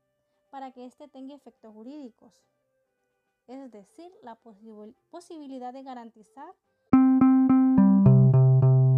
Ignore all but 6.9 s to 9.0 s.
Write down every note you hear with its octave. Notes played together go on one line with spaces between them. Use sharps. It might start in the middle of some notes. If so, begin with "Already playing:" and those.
C4
C4
C4
G3
C3
C3
C3